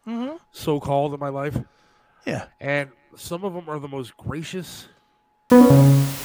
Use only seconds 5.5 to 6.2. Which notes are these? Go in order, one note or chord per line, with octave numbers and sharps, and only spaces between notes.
B3
C#4
C#3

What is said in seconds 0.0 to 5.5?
so called, in my life, yeah, and some of them are the most gracious,